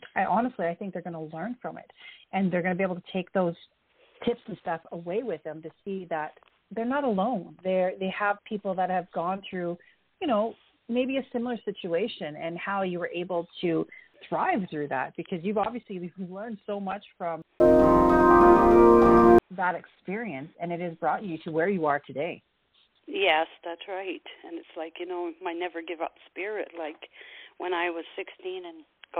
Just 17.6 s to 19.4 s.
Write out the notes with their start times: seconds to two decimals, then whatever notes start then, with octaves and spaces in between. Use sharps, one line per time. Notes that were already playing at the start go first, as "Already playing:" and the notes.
Already playing: D#3 C4 D#4 F4 G4 A#4
17.79 G2 F3
18.09 D#4
18.20 F4
18.30 G4
18.40 A#2 F3 F4
18.56 G4
18.71 A#4
19.02 G2 F3 G4
19.17 F4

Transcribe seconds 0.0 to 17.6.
I honestly I think they're going to learn from it. And they're going to be able to take those tips and stuff away with them to see that they're not alone. They're they have people that have gone through, you know, maybe a similar situation and how you were able to thrive through that because you've obviously learned so much from